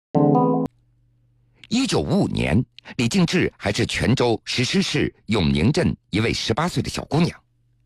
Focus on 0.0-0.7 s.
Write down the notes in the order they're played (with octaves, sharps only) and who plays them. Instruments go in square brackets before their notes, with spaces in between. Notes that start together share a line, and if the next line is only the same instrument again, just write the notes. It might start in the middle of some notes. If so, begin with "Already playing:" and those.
[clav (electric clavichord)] D3 [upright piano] E3 A3 C4 G#4
[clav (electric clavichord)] B3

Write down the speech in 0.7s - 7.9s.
一九五五年，李敬志还是泉州石狮市永宁镇一位十八岁的小姑娘。